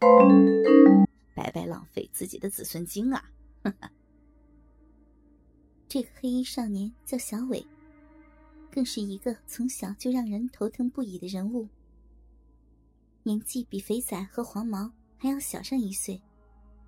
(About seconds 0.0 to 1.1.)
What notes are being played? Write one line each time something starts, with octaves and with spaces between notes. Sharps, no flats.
A3 B4 C5 F5 B5 C6
G3 C#4
A4
A4
C#4 D#4 A#4 C5
G3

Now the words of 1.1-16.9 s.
白白浪费自己的子孙精啊！这个黑衣少年叫小伟，更是一个从小就让人头疼不已的人物。年纪比肥仔和黄毛还要小上一岁，